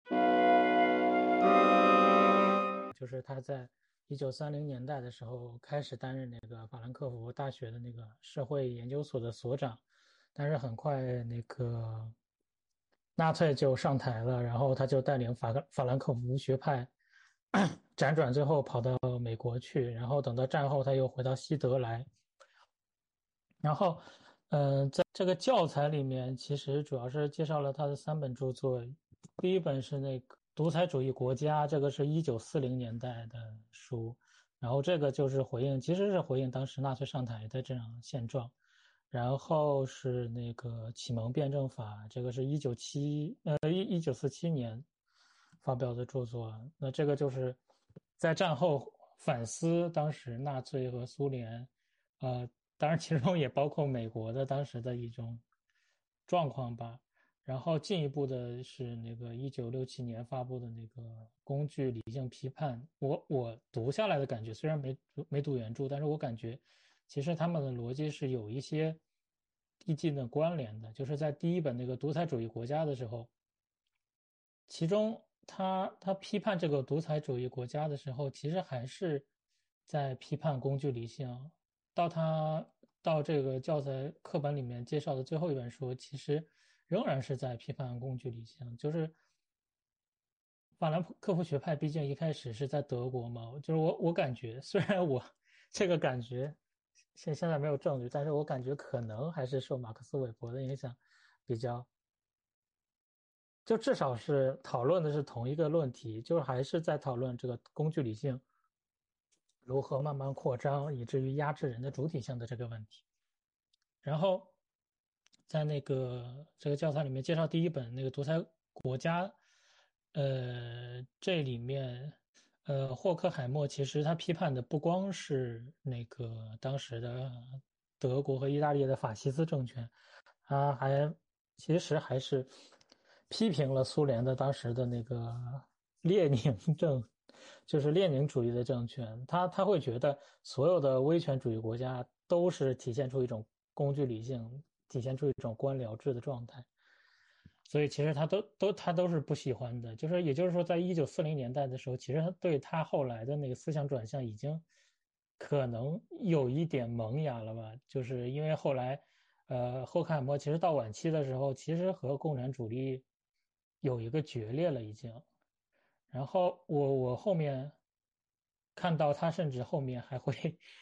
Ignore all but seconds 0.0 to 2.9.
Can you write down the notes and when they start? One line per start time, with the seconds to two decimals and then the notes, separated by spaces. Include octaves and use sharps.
0.11 B1 B4 F5
1.43 G3 C4 D#6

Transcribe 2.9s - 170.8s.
就是他在一九三零年代的时候开始担任那个法兰克福大学的那个社会研究所的所长，但是很快那个纳粹就上台了，然后他就带领法法兰克福学派辗转，最后跑到美国去，然后等到战后他又回到西德来，然后。嗯，在这个教材里面，其实主要是介绍了他的三本著作。第一本是那个《独裁主义国家》，这个是一九四零年代的书，然后这个就是回应，其实是回应当时纳粹上台的这样现状。然后是那个《启蒙辩证法》，这个是一九七呃一一九四七年发表的著作。那这个就是在战后反思当时纳粹和苏联，呃。当然，其中也包括美国的当时的一种状况吧。然后进一步的是那个一九六七年发布的那个《工具理性批判》。我我读下来的感觉，虽然没没读原著，但是我感觉其实他们的逻辑是有一些递进的关联的。就是在第一本那个独裁主义国家的时候，其中他他批判这个独裁主义国家的时候，其实还是在批判工具理性。到他到这个教材课本里面介绍的最后一本书，其实仍然是在批判工具理性。就是法兰克福学派，毕竟一开始是在德国嘛。就是我我感觉，虽然我这个感觉现现在没有证据，但是我感觉可能还是受马克思韦伯的影响比较，就至少是讨论的是同一个论题，就是还是在讨论这个工具理性。如何慢慢扩张，以至于压制人的主体性的这个问题。然后，在那个这个教材里面介绍第一本那个独裁国家，呃，这里面，呃，霍克海默其实他批判的不光是那个当时的德国和意大利的法西斯政权，他还其实还是批评了苏联的当时的那个列宁政。就是列宁主义的政权，他他会觉得所有的威权主义国家都是体现出一种工具理性，体现出一种官僚制的状态，所以其实他都都他都是不喜欢的。就是也就是说，在一九四零年代的时候，其实对他后来的那个思想转向已经可能有一点萌芽了吧？就是因为后来，呃，霍克海默其实到晚期的时候，其实和共产主义有一个决裂了，已经。然后我我后面看到他甚至后面还会，